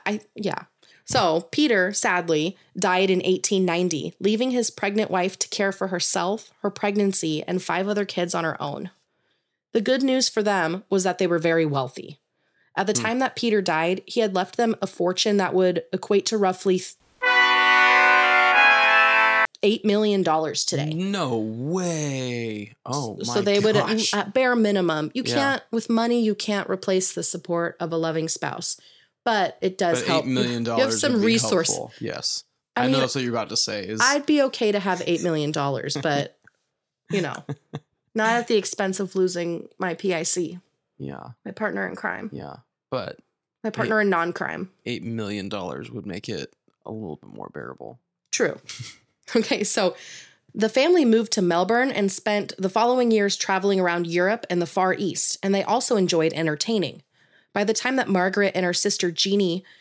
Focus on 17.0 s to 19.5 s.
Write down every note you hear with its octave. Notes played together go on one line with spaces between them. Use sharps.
B3 D4 F#4 B4
B4
C5
F5
A3 C4 E4 G#5
A5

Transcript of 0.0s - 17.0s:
I yeah. So, Peter sadly died in 1890, leaving his pregnant wife to care for herself, her pregnancy, and five other kids on her own. The good news for them was that they were very wealthy. At the hmm. time that Peter died, he had left them a fortune that would equate to roughly